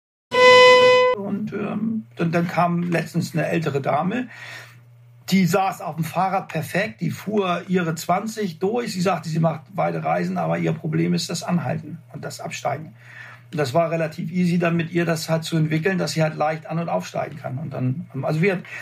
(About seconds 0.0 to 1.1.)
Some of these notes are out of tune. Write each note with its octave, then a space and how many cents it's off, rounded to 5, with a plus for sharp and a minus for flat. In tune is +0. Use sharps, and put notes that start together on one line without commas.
B4 +30